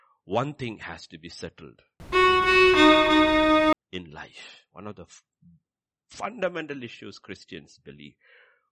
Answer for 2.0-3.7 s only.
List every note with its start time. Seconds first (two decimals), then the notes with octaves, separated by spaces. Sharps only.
2.13 F#4
2.45 F#4
2.75 D#4
3.07 D#4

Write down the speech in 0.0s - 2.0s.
one thing has to be settled